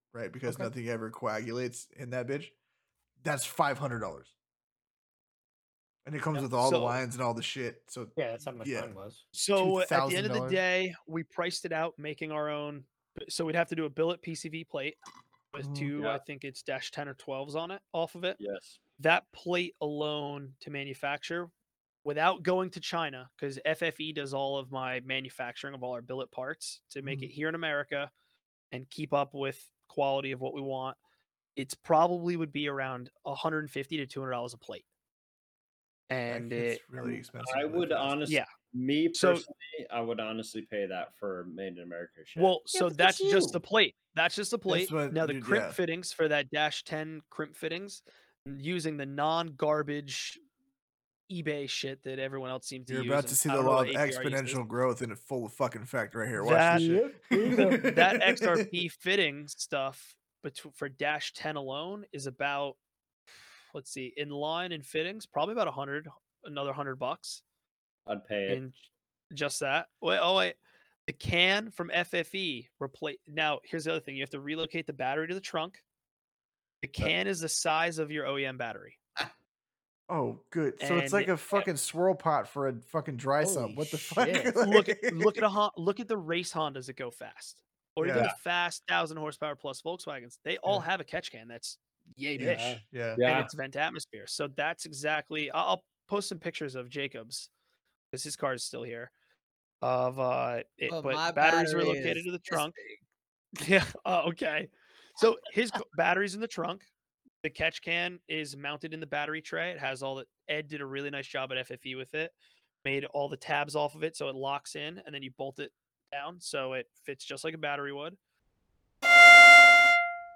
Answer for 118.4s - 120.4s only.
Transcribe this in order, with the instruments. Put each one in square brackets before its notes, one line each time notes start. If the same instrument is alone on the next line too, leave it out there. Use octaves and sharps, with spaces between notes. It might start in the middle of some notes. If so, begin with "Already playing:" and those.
[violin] F5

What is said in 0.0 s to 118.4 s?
right? Because Okay. nothing ever coagulates in that bitch. That's five hundred dollars, and it comes Yep. with all the lines and all the shit. So Yeah, that's how much Yeah. mine was. So at the end of the day, we priced it out, making our own. So we'd have to do a billet PCV plate with Mhm. two, Yeah. I think it's dash ten or twelves on it off of it. Yes. That plate alone to manufacture, without going to China, because FFE does all of my manufacturing of all our billet parts to make it here in America and keep up with quality of what we want. It's probably would be around 150 to 200 dollars a plate, and it's it really expensive. I would honestly, Yeah. Me So- personally, I would honestly pay that for made in America shit. Well, Yeah, so that's that's just the plate. That's just the plate. what- now the dude, crimp yeah. fittings for that dash 10 crimp fittings using the non-garbage eBay shit that everyone else seems to You're use. about to see the law of APR uses. exponential growth in a full of fucking effect right here. Watch That- this shit. that XRP fitting stuff betw- for dash 10 alone is about let's see, in line and fittings, probably about a hundred, another hundred bucks. I'd pay it. and just that. Wait, oh wait, the can from FFE replace. Now here's the other thing: you have to relocate the battery to the trunk. The can is the size of your OEM battery. Oh, good. So it's like a fucking swirl pot for a fucking dry Holy sump. What the shit. fuck? look at look at a Hon- look at the race Hondas that go fast, or even Yeah. the fast thousand horsepower plus Volkswagens. They all Yeah. have a catch can that's yay Yeah. big, yeah. Yeah. and it's vent atmosphere. So that's exactly. I'll, I'll post some pictures of Jacobs because his car is still here. Of uh, it, But but my batteries were battery located is to the this trunk. big. Yeah. Oh, okay. So his c- battery's in the trunk. The catch can is mounted in the battery tray. It has all the Ed did a really nice job at FFE with it. Made all the tabs off of it so it locks in and then you bolt it down so it fits just like a battery would.